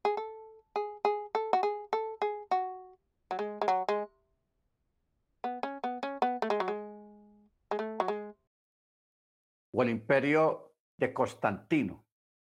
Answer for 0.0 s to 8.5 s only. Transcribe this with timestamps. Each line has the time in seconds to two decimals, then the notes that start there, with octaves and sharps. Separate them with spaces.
0.05 G#4
0.17 A4
0.76 G#4
1.05 G#4
1.35 A4
1.53 F#4
1.63 G#4
1.93 A4
2.22 G#4
2.51 F#4
3.31 F#3
3.39 G#3
3.62 G#3
3.68 F#3
3.89 G#3
5.44 B3
5.63 C#4
5.84 B3
6.03 C#4
6.22 B3
6.42 A3
6.50 G#3
6.60 F#3
6.68 G#3
7.71 G#3
7.79 A3
8.00 F#3
8.08 G#3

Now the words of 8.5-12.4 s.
o el imperio de Constantino